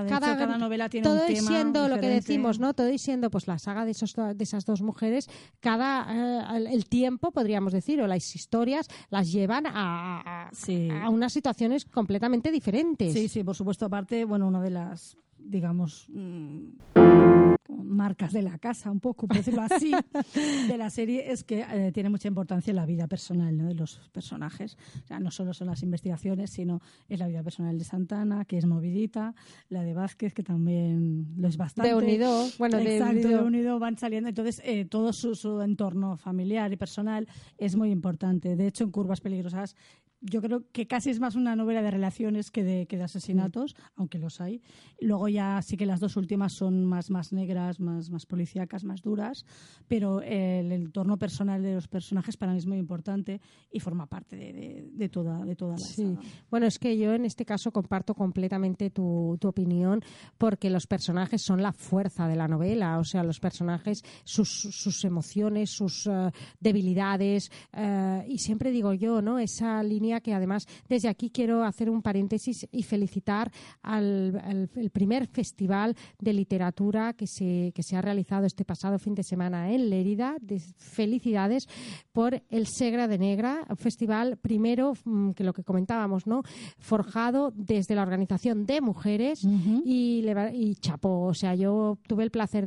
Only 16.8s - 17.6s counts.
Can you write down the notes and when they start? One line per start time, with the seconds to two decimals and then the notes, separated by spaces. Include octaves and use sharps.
16.96 F2 E3 F3 A3 F4
17.19 F3 F4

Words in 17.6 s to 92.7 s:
marcas de la casa, un poco, por decirlo así, de la serie es que eh, tiene mucha importancia la vida personal ¿no? de los personajes. O sea, no solo son las investigaciones, sino es la vida personal de Santana, que es movidita, la de Vázquez, que también lo es bastante. De Unido, bueno, de Unido. de Unido van saliendo. Entonces, eh, todo su, su entorno familiar y personal es muy importante. De hecho, en Curvas Peligrosas, yo creo que casi es más una novela de relaciones que de, que de asesinatos, aunque los hay. Luego ya sí que las dos últimas son más, más negras, más, más policíacas, más duras, pero el entorno personal de los personajes para mí es muy importante y forma parte de, de- de toda, de toda la Sí, bueno, es que yo en este caso comparto completamente tu, tu opinión porque los personajes son la fuerza de la novela, o sea, los personajes, sus, sus emociones, sus eh, debilidades eh, y siempre digo yo, ¿no? Esa línea que además desde aquí quiero hacer un paréntesis y felicitar al, al- el primer festival de literatura que se, que se ha realizado este pasado fin de semana en Lérida. De- felicidades por el Segra de Negra, un festival primero mm, que lo que comentábamos, ¿no? Forjado desde la organización de mujeres y, y chapó. O sea, yo tuve el placer